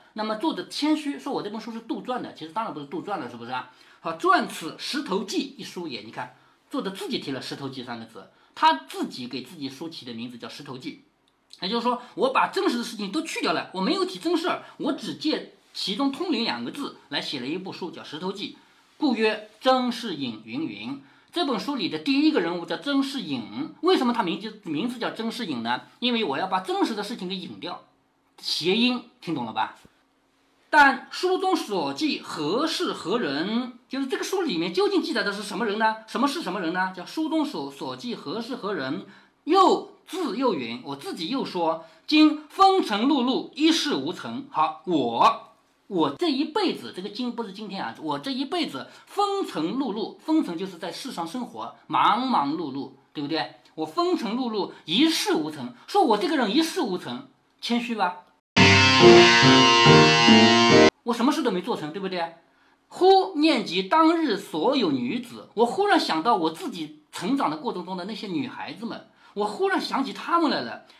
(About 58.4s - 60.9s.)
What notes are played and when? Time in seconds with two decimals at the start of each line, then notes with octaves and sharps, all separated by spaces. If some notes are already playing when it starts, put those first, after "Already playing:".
58.57 G2 C3
59.00 A#2 F3 A#3 F4
59.09 A2
59.17 A#2
59.42 C3
59.85 D#3 A#3 D#4 G4
60.27 A2
60.70 G3 A#3 D#4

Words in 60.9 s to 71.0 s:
我什么事都没做成，对不对？忽念及当日所有女子，我忽然想到我自己成长的过程中的那些女孩子们，我忽然想起他们来了。